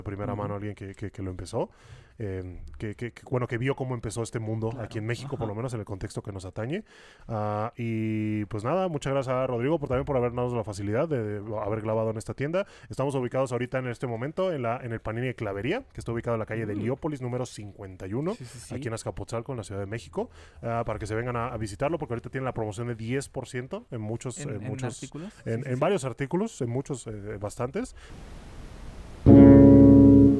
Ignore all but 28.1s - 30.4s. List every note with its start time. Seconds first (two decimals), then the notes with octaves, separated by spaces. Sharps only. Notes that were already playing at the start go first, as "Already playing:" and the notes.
29.26 C#2 A2 C#3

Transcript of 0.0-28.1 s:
De primera mano alguien que, que- que lo empezó, eh, que, que- que, bueno, que vio cómo empezó este mundo Claro. aquí en México, por lo menos en el contexto que nos atañe. Ah, y pues nada, muchas gracias a Rodrigo por también por habernos dado la facilidad de, de haber grabado en esta tienda. Estamos ubicados ahorita en este momento en la en el Panini de Clavería, que está ubicado en la calle de Mm. Heliópolis, número 51 Sí, sí, sí. aquí en Azcapotzalco, en la Ciudad de México, ah, para que se vengan a, a visitarlo, porque ahorita tiene la promoción de 10% en muchos, en, muchos, artículos. en, varios artículos, en muchos, eh, bastantes,